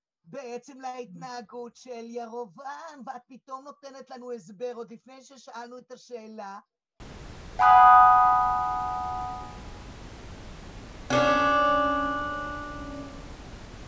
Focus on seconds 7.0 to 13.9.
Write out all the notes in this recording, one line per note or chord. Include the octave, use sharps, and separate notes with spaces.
F#5 G#5 B5 D#6 F#6
C#4 D4 C#5